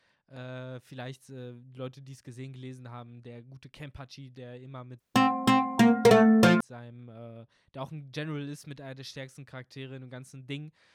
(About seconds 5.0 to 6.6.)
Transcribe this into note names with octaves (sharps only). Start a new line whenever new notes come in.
C4
C4
A#3
A#3
A3
F3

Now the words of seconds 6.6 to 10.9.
seinem, äh, der auch ein General ist, mit einer der stärksten Charaktere im ganzen Ding